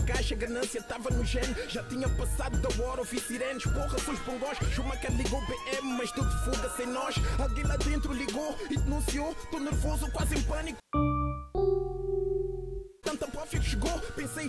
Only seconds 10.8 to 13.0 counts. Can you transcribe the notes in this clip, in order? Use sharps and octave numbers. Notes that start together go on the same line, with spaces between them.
C2 D4 D6
F1 F#4 G4